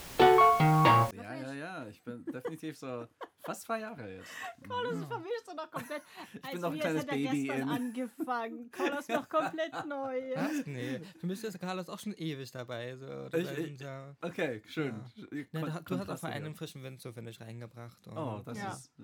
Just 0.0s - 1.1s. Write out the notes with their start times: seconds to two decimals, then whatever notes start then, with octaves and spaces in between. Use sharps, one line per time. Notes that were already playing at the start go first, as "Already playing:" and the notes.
0.19 F#4 A4 F#5
0.38 F5 C#6
0.60 D#3
0.85 A#2 C#5 A#5